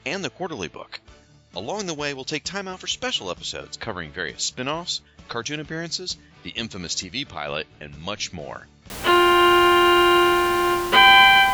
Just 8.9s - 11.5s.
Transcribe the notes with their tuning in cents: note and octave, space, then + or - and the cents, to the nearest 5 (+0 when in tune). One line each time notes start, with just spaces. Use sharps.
F4 +10 G5 +0
G5 +0 B5 +45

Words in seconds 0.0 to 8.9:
and the quarterly book. Along the way, we'll take time out for special episodes covering various spin offs, cartoon appearances, the infamous TV pilot, and much more.